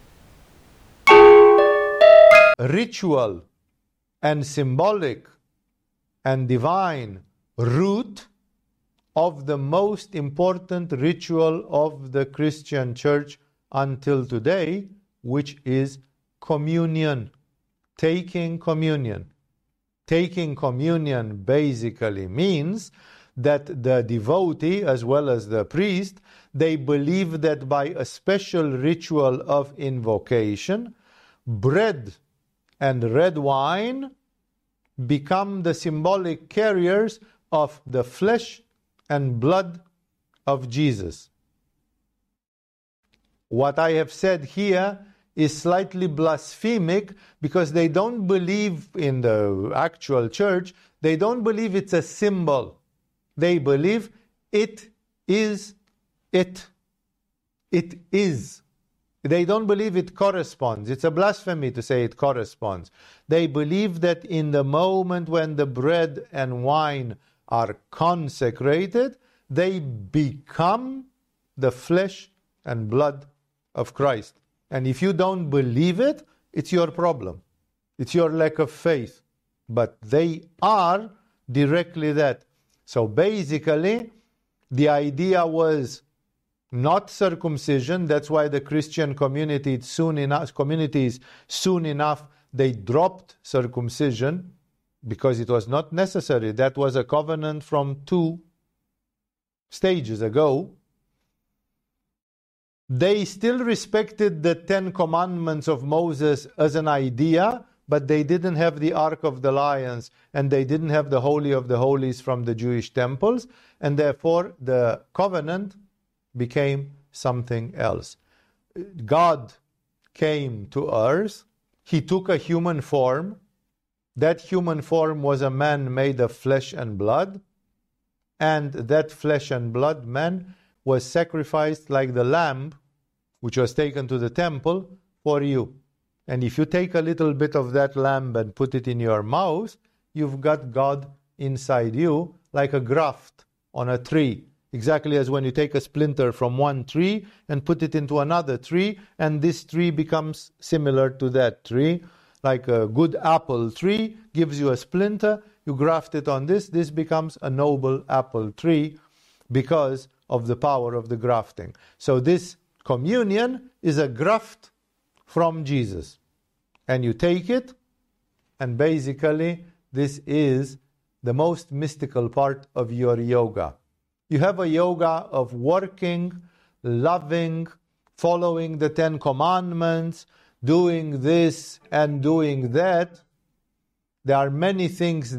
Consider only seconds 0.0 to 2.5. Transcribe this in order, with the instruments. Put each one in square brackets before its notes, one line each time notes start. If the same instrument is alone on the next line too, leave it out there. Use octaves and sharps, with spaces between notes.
[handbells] F4 G5 C#6 [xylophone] G#4 A5 C#7
[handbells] D5
D#5 E5
[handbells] D#6 F6 G#6 [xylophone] C7 D#7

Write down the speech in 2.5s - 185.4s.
ritual and symbolic and divine root of the most important ritual of the Christian church until today, which is communion, taking communion. Taking communion basically means that the devotee as well as the priest they believe that by a special ritual of invocation bread and red wine become the symbolic carriers of the flesh and blood of Jesus. What I have said here is slightly blasphemic because they don't believe in the actual church, they don't believe it's a symbol. They believe it is it. It is. They don't believe it corresponds. It's a blasphemy to say it corresponds. They believe that in the moment when the bread and wine are consecrated, they become the flesh and blood of Christ. And if you don't believe it, it's your problem. It's your lack of faith. But they are directly that. So basically, the idea was not circumcision. That's why the Christian community soon enough, communities soon enough they dropped circumcision because it was not necessary. That was a covenant from two stages ago. They still respected the Ten Commandments of Moses as an idea, but they didn't have the Ark of the Alliance and they didn't have the Holy of the Holies from the Jewish temples, and therefore the covenant became something else. God came to earth, He took a human form. That human form was a man made of flesh and blood, and that flesh and blood man was sacrificed like the lamb which was taken to the temple for you. And if you take a little bit of that lamb and put it in your mouth, you've got God inside you like a graft on a tree Exactly as when you take a splinter from one tree and put it into another tree, and this tree becomes similar to that tree. Like a good apple tree gives you a splinter, you graft it on this, this becomes a noble apple tree because of the power of the grafting. So, this communion is a graft from Jesus. And you take it, and basically, this is the most mystical part of your yoga you have a yoga of working, loving, following the Ten Commandments, doing this and doing that. There are many things